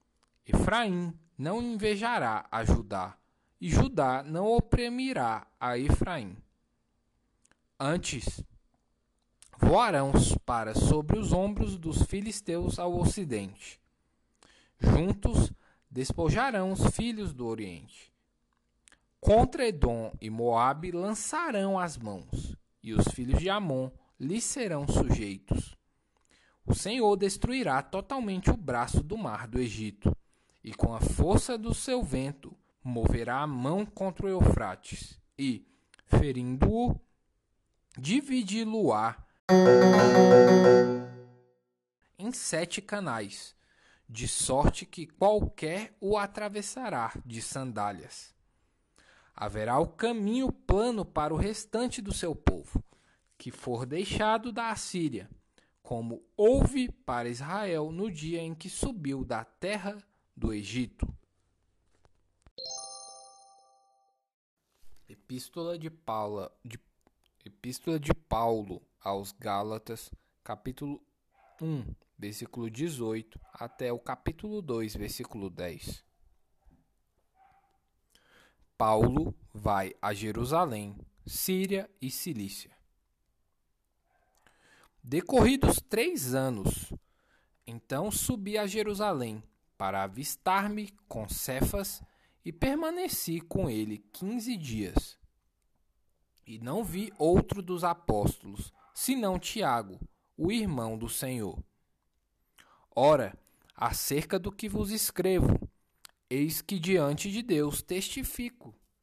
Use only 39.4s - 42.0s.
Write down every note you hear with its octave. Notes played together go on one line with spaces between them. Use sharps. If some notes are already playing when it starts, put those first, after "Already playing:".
F#3
B2
F#3
G#3
B2 B3
F#3
B2
F#3
B2